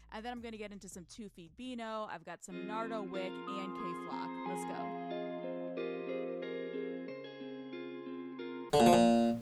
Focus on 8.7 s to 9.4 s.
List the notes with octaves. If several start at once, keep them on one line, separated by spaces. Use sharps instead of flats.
D3
A#2
F3
A#2